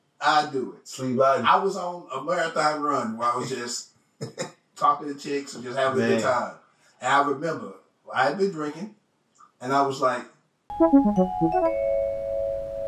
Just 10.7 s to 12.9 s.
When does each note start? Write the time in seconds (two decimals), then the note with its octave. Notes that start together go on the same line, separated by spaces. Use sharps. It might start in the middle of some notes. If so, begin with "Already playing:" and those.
Already playing: G#5
10.80 E4
10.93 C#4
11.04 G#3
11.16 F#3 F#5
11.41 E3
11.52 F#4 E5
11.62 E4
11.65 C#5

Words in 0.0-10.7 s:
I do it. Sleep light. I was on a marathon run where I was just talking to chicks and just having a good time. And I remember I had been drinking, and I was like,